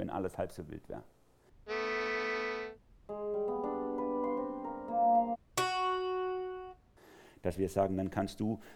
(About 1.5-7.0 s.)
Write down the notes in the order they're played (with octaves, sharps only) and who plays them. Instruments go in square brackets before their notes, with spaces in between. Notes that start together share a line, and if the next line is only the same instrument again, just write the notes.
[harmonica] A3 B3
[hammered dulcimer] G#3
G3
B3
D4
B4
C6
C4
A#4
A#3
F5
[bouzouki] F#4